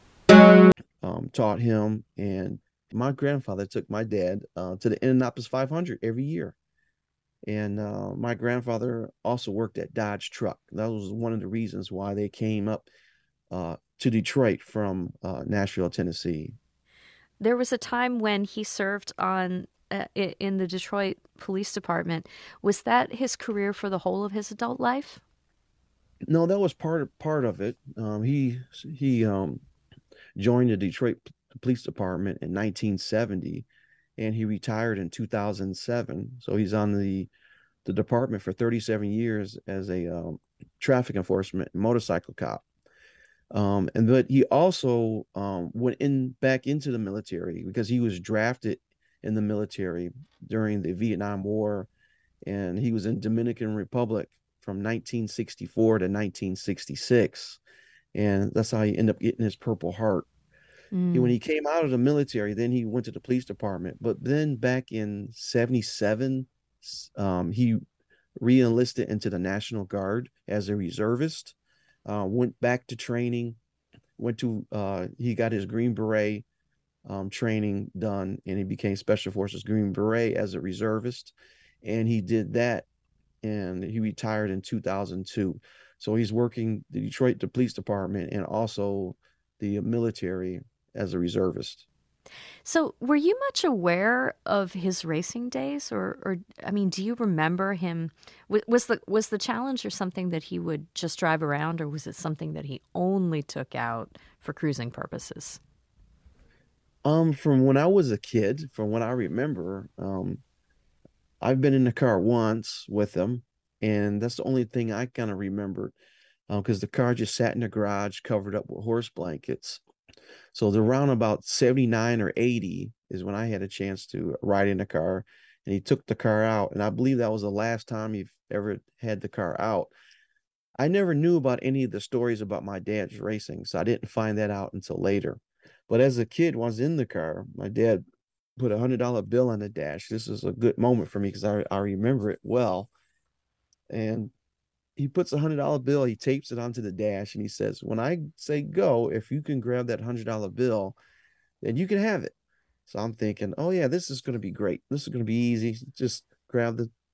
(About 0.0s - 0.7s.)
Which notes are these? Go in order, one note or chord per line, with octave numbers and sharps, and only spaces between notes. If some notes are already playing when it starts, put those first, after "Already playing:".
F#3 G#3